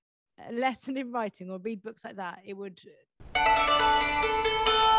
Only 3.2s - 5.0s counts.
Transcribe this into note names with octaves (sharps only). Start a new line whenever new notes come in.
D4 F#5
E5
D4 E5
D5
A4 B4
D4
A4
A4
B3 A4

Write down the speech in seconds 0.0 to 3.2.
a lesson in writing or read books like that, it would